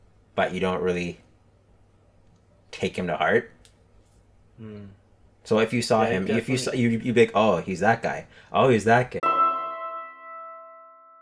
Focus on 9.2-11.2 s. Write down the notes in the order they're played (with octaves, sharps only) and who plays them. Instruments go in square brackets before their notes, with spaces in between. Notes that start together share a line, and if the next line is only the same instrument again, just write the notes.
[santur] E5 C6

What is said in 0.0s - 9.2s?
but you don't really take him to heart. Hmm. So if you saw Yeah, him, if you saw you you be like, oh, he's that guy. Oh, he's that guy.